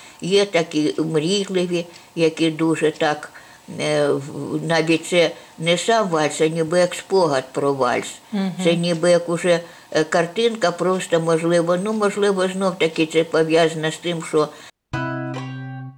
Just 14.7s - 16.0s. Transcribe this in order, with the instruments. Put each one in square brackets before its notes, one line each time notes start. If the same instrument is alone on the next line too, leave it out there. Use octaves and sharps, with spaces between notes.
[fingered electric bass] C3 C4 [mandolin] E4 D#5 F#5
[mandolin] G4 B4 C#5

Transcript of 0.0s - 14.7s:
є такі мрійливі, які дуже так е, навіть це не сам вальс, а ніби як спогад про вальс. Це ніби як уже е, картинка, просто можливо, ну можливо, знов таки це пов'язано з тим, що